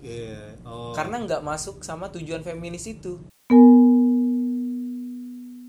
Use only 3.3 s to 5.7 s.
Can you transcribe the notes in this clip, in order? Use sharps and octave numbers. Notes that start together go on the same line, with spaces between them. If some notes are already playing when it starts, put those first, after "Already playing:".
B3 A#4 G#5